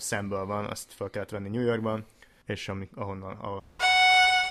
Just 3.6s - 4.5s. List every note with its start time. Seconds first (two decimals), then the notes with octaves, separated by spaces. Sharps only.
3.81 F#5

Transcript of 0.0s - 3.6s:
szemből van, azt fel kellett venni New Yorkban, és ami, ahonnan, a